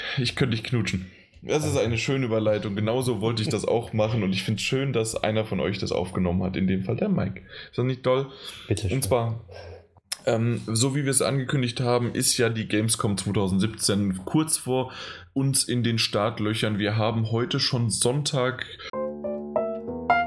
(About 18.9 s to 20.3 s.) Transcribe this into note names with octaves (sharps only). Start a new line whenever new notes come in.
D2 C5
D2 D5
A#3 E5
E2
F5